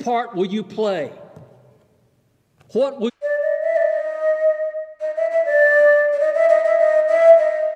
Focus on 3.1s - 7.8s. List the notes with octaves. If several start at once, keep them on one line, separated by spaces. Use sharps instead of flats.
D5
D#5
E5
D5
D#5
D#5
E5
E5
D5
D5
D#5
E5
D#5
E5
D#5
E5
D#5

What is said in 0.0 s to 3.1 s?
part will you play? What will